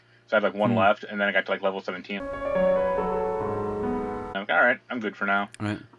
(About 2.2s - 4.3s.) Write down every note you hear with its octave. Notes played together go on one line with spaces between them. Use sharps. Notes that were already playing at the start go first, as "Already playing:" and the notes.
Already playing: C#4
C#5
D5
F#3 C#5
B4
F#3 A4
G#2
B3